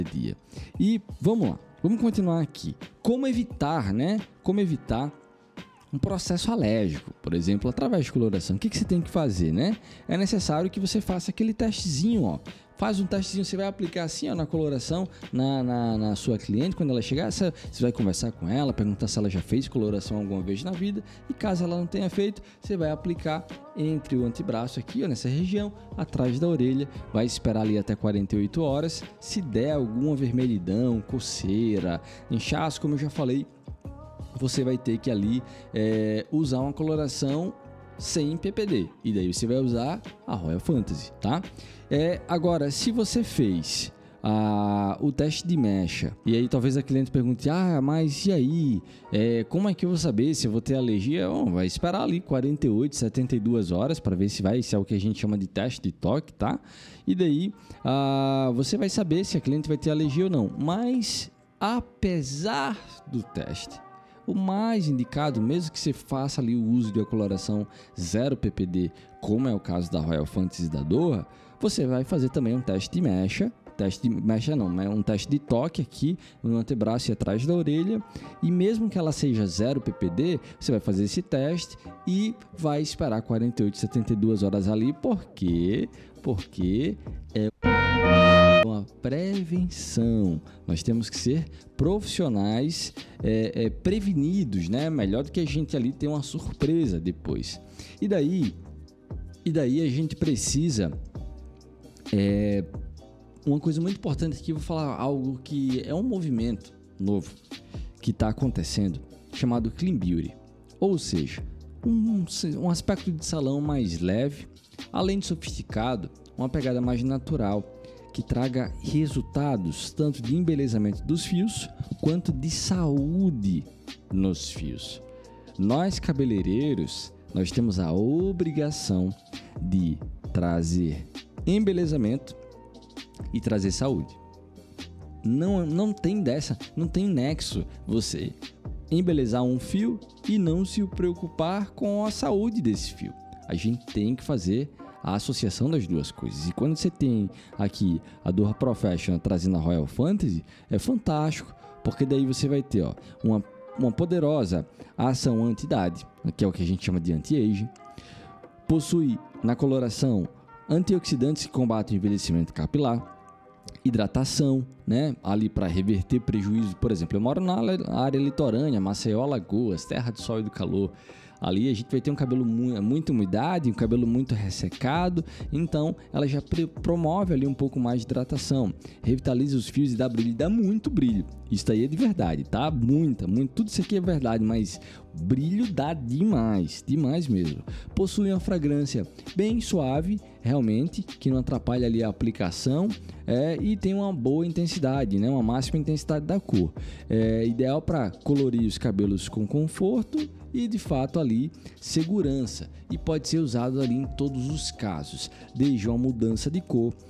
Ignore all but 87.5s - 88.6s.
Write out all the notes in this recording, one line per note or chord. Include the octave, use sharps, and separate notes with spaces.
F#1 B3 A#4
F2 D#5